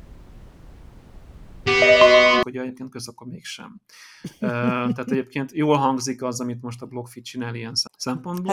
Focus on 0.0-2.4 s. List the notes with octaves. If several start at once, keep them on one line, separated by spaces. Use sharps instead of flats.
B3 G4
D#5
F#4 C6